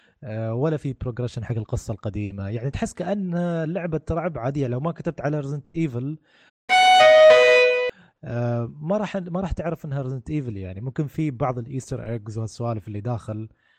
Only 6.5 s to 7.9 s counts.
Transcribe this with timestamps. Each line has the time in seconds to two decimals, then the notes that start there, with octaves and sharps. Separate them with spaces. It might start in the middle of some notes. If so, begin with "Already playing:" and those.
6.71 F#5
7.00 D#5
7.30 B4